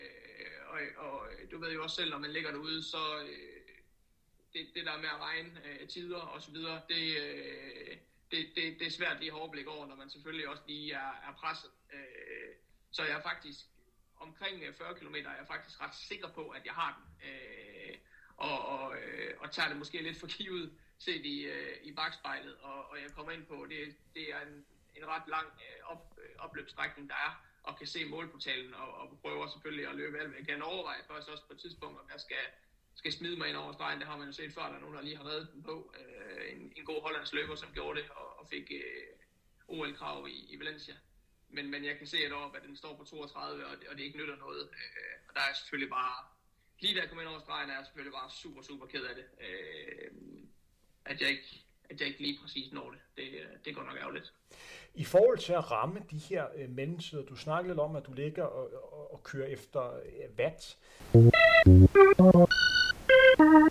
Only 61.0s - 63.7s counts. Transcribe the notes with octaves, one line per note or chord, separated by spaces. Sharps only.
A#2
E5
F#2
G4
F#3
F3
F#6
C5
D#4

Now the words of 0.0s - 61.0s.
øh, og, og du ved jo også selv, når man ligger derude, så øh, det, det der med at regne øh, tider og så videre, det, øh, det, det, det er svært lige at overblik over, når man selvfølgelig også lige er, er presset. Øh, så jeg er faktisk omkring øh, 40 km, er jeg faktisk ret sikker på, at jeg har den. Øh, og, og, øh, og tager det måske lidt for givet set i, øh, i bagspejlet, og, og jeg kommer ind på, det, det er en en ret lang øh, op, øh, opløbsstrækning, der er, og kan se målportalen, og, og prøver selvfølgelig at løbe alt, hvad jeg kan overveje først også på et tidspunkt, om jeg skal, skal smide mig ind over stregen. Det har man jo set før, der er nogen, der lige har reddet den på. Øh, en, en god hollandsk løber, som gjorde det, og, og fik øh, OL-krav i, i Valencia. Men, men jeg kan se et år, at den står på 32, og det, og det ikke nytter noget. Øh, og der er selvfølgelig bare, lige da jeg kom ind over stregen, er jeg selvfølgelig bare super, super ked af det. Øh, at jeg ikke at jeg ikke lige præcis når det. Det, øh, det går nok ærgerligt. I forhold til at ramme de her øh, mellemtider, du snakkede lidt om, at du ligger og, og, og kører efter øh, watt.